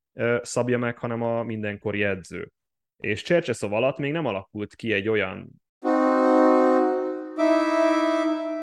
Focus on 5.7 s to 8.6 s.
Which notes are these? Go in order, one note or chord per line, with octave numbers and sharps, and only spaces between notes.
C4 D#4 F#4
D#4 E4 E5 D6